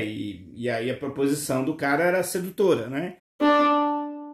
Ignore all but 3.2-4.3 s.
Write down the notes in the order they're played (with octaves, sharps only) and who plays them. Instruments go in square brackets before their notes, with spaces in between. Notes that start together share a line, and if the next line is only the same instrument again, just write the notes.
[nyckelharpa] D4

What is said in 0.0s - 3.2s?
sim. E, e aí a proposição do cara era sedutora, né?